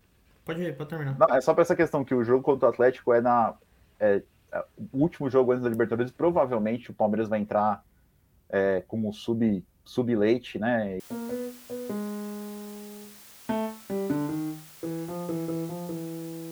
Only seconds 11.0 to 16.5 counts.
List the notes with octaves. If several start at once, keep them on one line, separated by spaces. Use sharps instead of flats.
A#3
B3
B3
G#3
A3
G3
D3
D#3
E3
F3
E3
E3
F3
E3